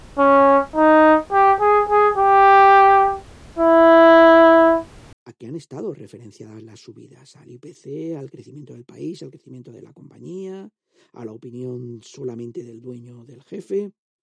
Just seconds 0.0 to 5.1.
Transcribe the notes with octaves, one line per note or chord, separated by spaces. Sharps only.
C#4
D#4
G4
G#4
G#4
G4
E4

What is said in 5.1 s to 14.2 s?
¿A qué han estado referenciadas las subidas? ¿Al IPC, al crecimiento del país, al crecimiento de la compañía, a la opinión solamente del dueño del jefe?